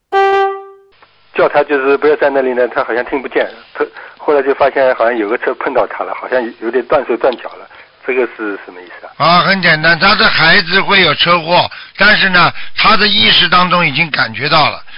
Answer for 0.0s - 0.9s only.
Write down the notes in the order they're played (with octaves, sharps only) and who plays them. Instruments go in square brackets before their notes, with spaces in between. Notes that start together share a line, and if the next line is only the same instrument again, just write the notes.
[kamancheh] G4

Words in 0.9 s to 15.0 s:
叫他就是不要在那里呢，他好像听不见，他后来就发现好像有个车碰到他了，好像有点断手断脚了，这个是什么意思啊？啊，很简单，他的孩子会有车祸，但是呢，他的意识当中已经感觉到了。